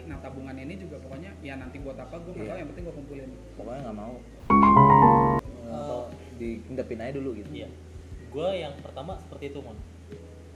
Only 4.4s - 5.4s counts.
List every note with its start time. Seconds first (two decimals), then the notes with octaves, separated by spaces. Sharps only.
4.50 C#2 C#6
4.63 C6
4.76 C#3 B5
4.90 A#5
5.02 A#3 A5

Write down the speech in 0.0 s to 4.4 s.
Nah tabungan ini juga pokoknya ya nanti buat apa gue nggak Iya. tahu yang penting gue kumpulin. Pokoknya nggak mau